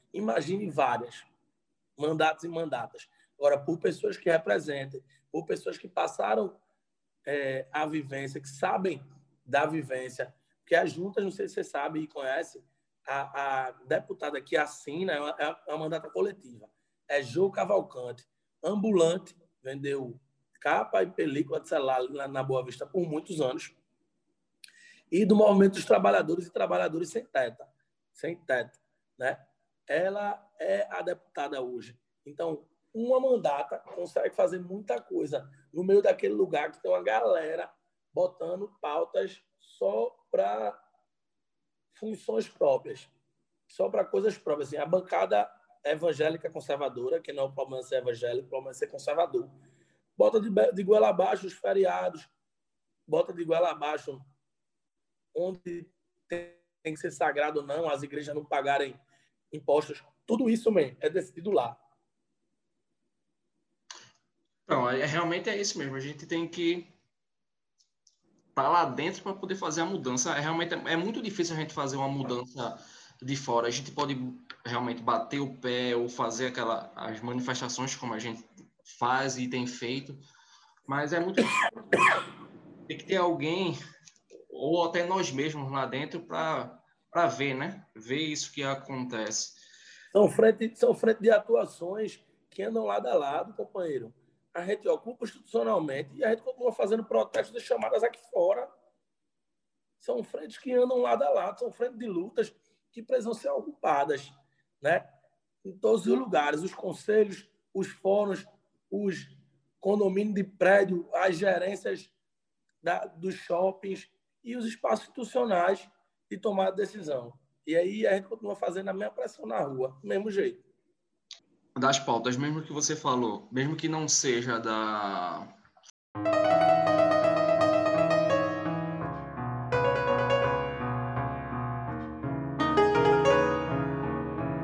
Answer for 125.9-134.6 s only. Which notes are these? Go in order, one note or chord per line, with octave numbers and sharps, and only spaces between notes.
G#2
E5
D#5
F#5
E3 E5
F#5
E5
G#2 D#5
E5
D#5
E3 E5
D#5
E5
G#2 D#5
E5
D#5
E3 E5
D#5
G#2 C#5
E3
C#2
B2
C#2 B4
C#5
B4
B2 C#5
B4
C#5
C#2 B4
B2
C#2
B2
D#2
C#3 E3
D#2 D#4
G#4
C#3 E3 A#4
G#4
A#4
C#5
D#2 B4
C#3 E3
D#2
C#3 E3